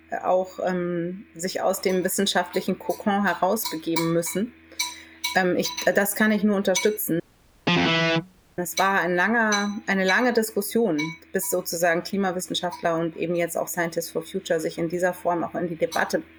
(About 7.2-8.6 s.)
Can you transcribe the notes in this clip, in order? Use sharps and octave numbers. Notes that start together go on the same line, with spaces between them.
F3
F2
E3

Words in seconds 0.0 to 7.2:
auch ähm, sich aus dem wissenschaftlichen Kokon herausbegeben müssen. Ähm, ich, das kann ich nur unterstützen.